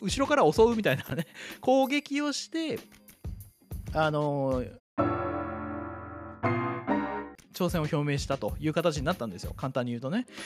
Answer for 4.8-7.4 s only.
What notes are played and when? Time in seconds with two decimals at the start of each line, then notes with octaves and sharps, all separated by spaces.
4.98 F1 A2 D4 F4 C#5 E6
6.43 A1 B2 F4 C6 D#6 C7
6.87 C#2 G#3 D4 A#5 A#6